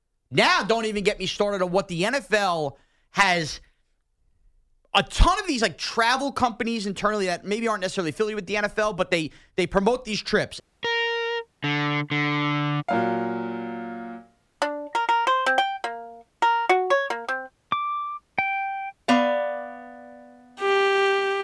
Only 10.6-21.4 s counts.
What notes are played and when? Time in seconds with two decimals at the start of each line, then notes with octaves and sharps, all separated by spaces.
10.84 A#4
11.64 D3
12.11 D3
12.88 A#2 F#3 F5
14.62 D4
14.95 A#4
15.09 A#4
15.27 C5
15.46 C4
15.58 G5
15.84 A#3
16.42 A#4
16.69 F#4
16.90 C#5
17.10 A#3
17.28 C4
17.72 D6
18.38 G5
19.08 B3 D5 F5
20.60 G4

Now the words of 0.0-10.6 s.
Now, don't even get me started on what the NFL has a ton of these like travel companies internally that maybe aren't necessarily affiliated with the NFL, but they they promote these trips.